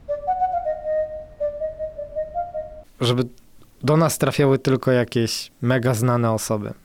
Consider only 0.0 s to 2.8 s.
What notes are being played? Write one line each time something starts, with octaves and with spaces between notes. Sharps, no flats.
D5
F#5
F#5
F5
D#5
D#5
D5
D#5
D#5
D5
D#5
F5
D#5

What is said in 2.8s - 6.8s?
żeby do nas trafiały tylko jakieś mega znane osoby.